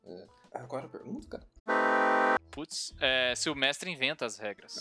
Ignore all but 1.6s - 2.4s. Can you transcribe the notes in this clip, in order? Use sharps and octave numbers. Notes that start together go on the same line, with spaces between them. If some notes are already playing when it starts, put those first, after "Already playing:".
A3 C4 D#4 G4 B4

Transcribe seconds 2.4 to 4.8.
Putz, é, se o mestre inventa as regras.